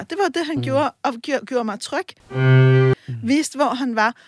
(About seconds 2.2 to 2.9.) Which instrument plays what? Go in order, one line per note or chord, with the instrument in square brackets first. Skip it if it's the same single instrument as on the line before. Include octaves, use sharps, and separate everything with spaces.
[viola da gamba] C3 [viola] G4